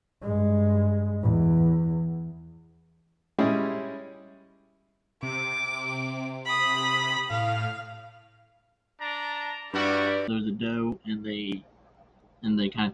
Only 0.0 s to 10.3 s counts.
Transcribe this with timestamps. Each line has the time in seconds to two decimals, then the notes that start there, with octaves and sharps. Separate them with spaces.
0.22 G2 G#3
1.22 E2
3.38 G3 G#3 C#4 E4 G#4
5.23 C3 D6
6.45 B5 D#6
7.30 A2 F5
9.01 D4 A5 A#5
9.73 G2 G3 E4 F#4 B4 D5